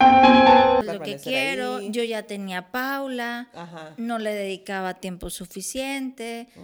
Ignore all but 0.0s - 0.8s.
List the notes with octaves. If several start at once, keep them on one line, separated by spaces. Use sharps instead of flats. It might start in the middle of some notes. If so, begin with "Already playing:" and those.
C4 G5
C4 G#5
B3 A5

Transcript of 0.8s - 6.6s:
es lo que quiero. Yo ya tenía Paula, no le dedicaba tiempo suficiente,